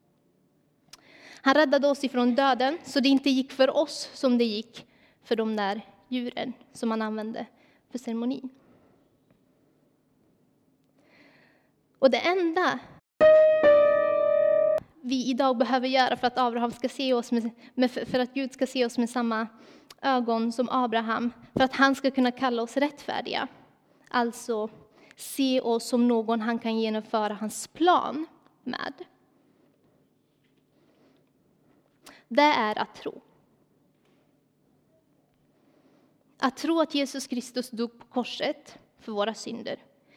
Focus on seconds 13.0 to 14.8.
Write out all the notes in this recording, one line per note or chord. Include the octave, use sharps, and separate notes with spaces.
D#5
D5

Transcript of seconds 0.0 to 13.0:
Han räddade oss ifrån döden så det inte gick för oss som det gick för de där djuren som han använde för ceremonin. Och det enda